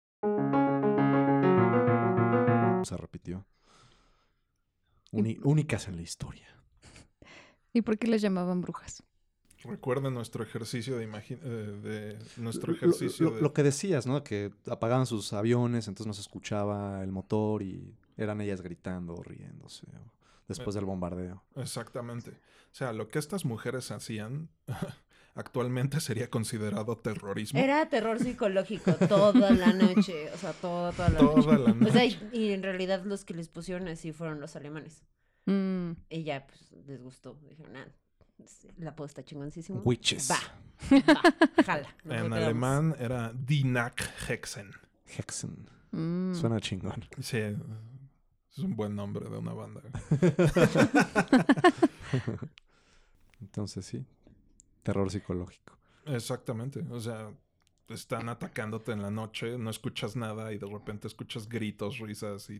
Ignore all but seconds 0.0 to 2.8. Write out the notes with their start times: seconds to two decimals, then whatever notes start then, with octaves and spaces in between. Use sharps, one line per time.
0.23 G#3
0.38 C#3
0.53 C#4
0.67 C#3
0.83 G#3
0.98 C#3
1.13 C#4
1.27 C#3
1.43 F#3
1.57 A#2
1.73 B3
1.87 A#2
2.02 F#3
2.17 A#2
2.32 B3
2.47 A#2
2.62 F#3